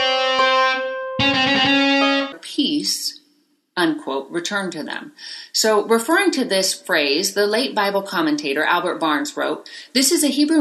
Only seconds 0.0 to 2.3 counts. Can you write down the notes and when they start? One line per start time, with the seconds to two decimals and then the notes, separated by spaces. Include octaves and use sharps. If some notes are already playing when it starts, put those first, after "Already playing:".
Already playing: C4 C#5
0.39 C5
1.20 C#4
1.34 C4
1.46 C#4
1.55 C4
1.65 C#4
2.01 D#5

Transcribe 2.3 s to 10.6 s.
peace unquote, return to them. So, referring to this phrase, the late Bible commentator Albert Barnes wrote, This is a Hebrew